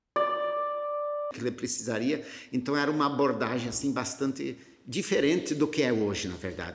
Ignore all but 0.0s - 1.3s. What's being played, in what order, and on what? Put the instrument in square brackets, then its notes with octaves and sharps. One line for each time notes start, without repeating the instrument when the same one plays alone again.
[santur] D5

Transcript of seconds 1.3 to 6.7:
que ele precisaria. Então, era uma abordagem assim bastante diferente do que é hoje, na verdade.